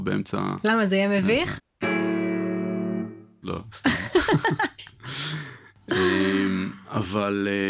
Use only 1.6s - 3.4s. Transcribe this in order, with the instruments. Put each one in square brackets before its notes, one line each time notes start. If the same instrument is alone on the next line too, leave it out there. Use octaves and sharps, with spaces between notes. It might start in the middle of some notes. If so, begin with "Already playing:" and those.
[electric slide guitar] A2 F#3 A3 E4 G#4